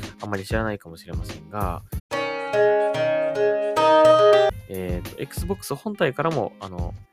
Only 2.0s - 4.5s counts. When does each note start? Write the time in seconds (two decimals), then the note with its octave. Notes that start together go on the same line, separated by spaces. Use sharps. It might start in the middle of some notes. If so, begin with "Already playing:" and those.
2.11 D#3 C#4
2.53 G#3
2.94 D#3
3.35 G#3
3.76 D#3 D#4
4.05 D#4
4.19 G#3
4.33 G4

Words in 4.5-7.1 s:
えっ、と、Xbox 本体からも、あの、